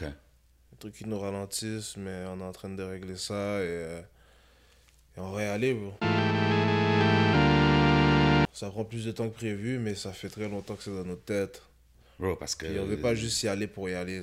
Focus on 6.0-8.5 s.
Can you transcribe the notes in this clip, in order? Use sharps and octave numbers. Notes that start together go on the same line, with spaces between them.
G#2 E3 A3 F4
G4
G4
G#4
G#4
G4
D2 D3 G3 A#3 F4